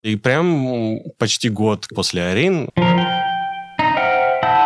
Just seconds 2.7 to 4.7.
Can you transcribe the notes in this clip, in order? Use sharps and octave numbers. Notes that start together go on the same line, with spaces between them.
F3 A#4
G5
D#4
C5 E5 F#5 G5 F6
E4 F#5 A5 E6 G6